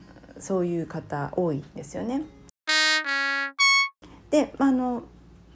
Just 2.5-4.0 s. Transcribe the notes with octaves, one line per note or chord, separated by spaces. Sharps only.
D#4
C#4
C#6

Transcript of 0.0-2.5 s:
そういう方多いんですよね。